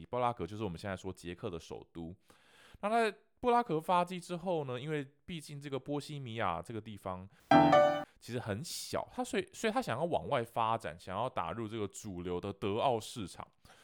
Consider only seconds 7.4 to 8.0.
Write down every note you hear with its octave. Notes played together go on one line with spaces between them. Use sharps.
E2 D3 E5 G5
D5 F#5